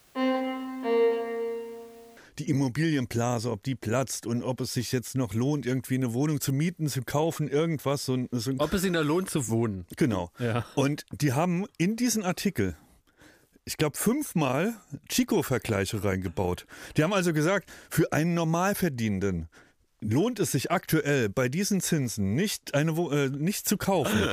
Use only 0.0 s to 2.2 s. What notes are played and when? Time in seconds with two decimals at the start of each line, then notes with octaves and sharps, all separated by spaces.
0.16 C4
0.83 A#3